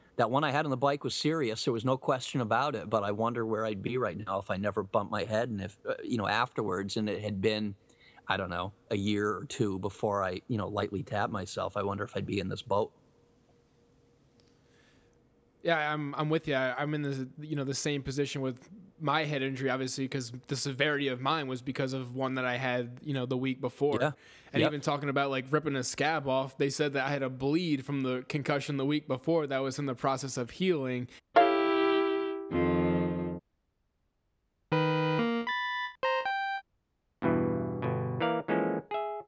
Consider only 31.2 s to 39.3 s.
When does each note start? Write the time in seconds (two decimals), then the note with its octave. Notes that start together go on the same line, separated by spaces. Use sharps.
31.36 E4 G4 A4 C#5 F5
32.51 F2 D#3 F3
34.72 D#3 B4
35.19 A#3
35.47 B5 A6
36.03 C5 A#5
36.25 G5
37.22 E2 G2 B2 E3
37.82 G1 B2
38.20 E3 A#3 A#4 D5 F5
38.48 E3 F3 G#3 A#3 C#4 A4
38.91 G#4 E5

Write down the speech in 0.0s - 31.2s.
that one I had on the bike was serious. There was no question about it. But I wonder where I'd be right now if I never bumped my head and if, uh, you know, afterwards, and it had been, I don't know, a year or two before I, you know, lightly tapped myself. I wonder if I'd be in this boat. Yeah, I'm I'm with you. I, am in the you know the same position with my head injury, obviously, because the severity of mine was because of one that I had, you know, the week before. Yeah. And Yep. even talking about like ripping a scab off, they said that I had a bleed from the concussion the week before that was in the process of healing.